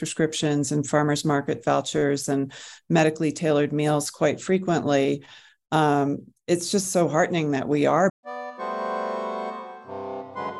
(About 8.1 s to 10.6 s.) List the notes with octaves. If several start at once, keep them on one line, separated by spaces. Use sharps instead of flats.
B3 D5
G3 A3 B3 F#4 C5 C#6
G2 C3
F#2 D3 F#3 G#3 B4 C6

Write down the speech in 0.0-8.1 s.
prescriptions and farmers market vouchers and medically tailored meals quite frequently, um, it's just so heartening that we are